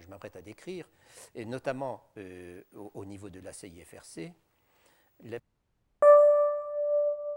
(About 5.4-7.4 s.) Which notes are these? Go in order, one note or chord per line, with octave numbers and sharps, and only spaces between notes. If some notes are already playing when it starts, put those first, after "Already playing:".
D5